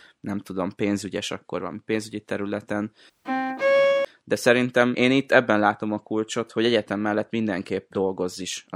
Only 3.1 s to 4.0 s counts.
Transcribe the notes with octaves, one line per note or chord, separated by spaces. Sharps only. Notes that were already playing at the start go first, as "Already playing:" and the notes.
C4
C#5